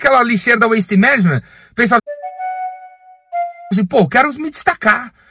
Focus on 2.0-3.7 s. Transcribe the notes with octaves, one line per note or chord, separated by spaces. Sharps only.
D5
F#5
F#5
F5